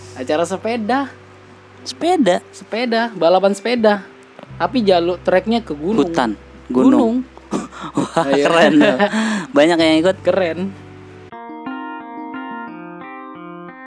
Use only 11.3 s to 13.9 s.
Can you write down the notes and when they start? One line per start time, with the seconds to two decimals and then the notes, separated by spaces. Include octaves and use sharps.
11.32 A#3 F4
11.49 D#4
11.66 C4 F4 A#4
12.00 A#3
12.17 D#4
12.34 C4 F4 A#4
12.51 A#3
12.67 F3 D#4
13.01 C4 G4
13.35 F3
13.69 C4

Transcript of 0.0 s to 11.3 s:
Acara sepeda. Sepeda, Sepeda, balapan sepeda. Tapi jalur treknya ke gunung. hutan, gunung. Wah, Ayo. keren. tuh. Banyak yang ikut. Keren.